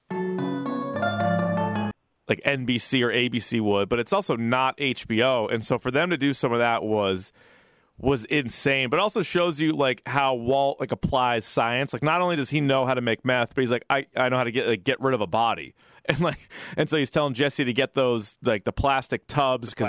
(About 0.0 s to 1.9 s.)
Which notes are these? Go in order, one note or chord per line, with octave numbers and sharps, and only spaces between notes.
F#3 A4
C#3 B4
B3 C#5
G#2 D5
F5
F3 D5
D5
G#2
A4
G#3 G#4